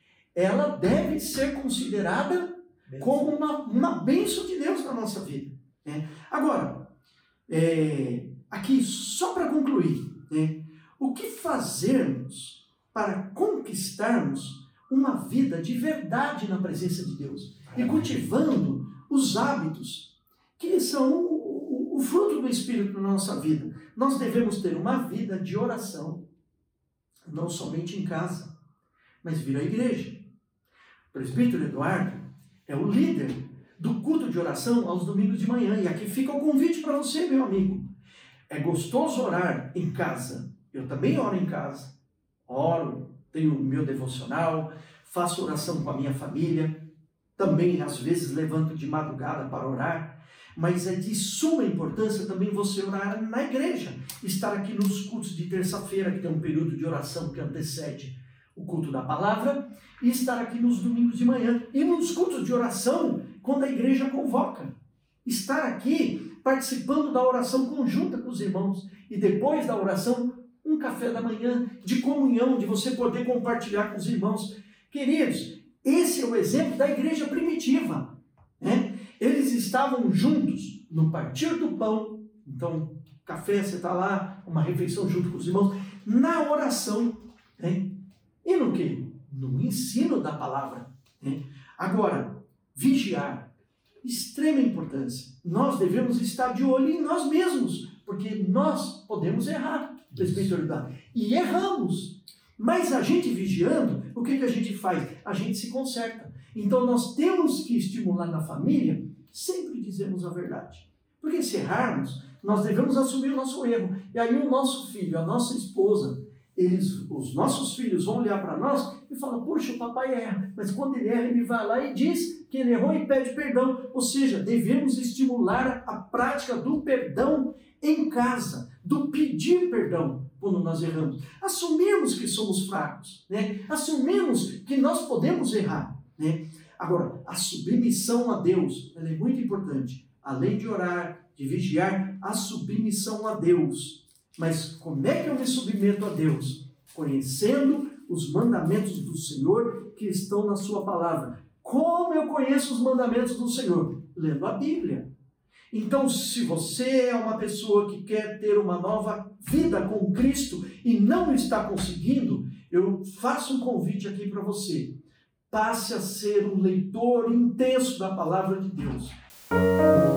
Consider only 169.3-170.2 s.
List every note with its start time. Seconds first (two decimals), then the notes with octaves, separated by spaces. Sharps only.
169.51 F#2 A#4
169.79 D#4
169.93 C#3 E3